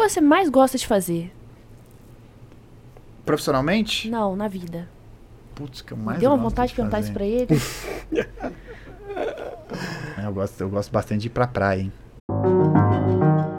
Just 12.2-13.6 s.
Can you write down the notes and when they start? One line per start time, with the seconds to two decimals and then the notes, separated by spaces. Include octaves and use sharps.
12.29 G#1
12.44 F#3
12.59 D#3
12.75 G#2
12.90 G#1
13.05 F#3
13.21 D#3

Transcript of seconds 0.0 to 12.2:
você mais gosta de fazer? Profissionalmente? Não, na vida. Putz, que eu mais deu uma vontade de perguntar isso fazer. pra ele. É, Eu gosto, eu gosto bastante de ir pra praia, hein?